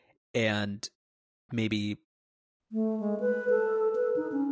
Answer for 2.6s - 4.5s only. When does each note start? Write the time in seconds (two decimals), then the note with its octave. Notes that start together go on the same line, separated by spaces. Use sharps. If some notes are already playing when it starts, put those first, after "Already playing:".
2.72 A3
3.00 G#3
3.20 B4
3.50 A4
3.95 B4
4.16 D#4
4.32 C#4